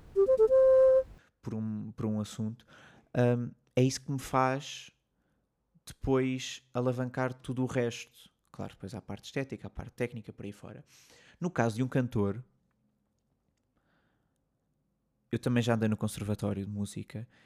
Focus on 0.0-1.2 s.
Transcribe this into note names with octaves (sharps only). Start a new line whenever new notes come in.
G4
C5
A4
C5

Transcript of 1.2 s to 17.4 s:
por um, por um assunto, um, é isso que me faz depois alavancar tudo o resto. Claro, depois há a parte estética, a parte técnica, por aí fora. No caso de um cantor, eu também já andei no conservatório de música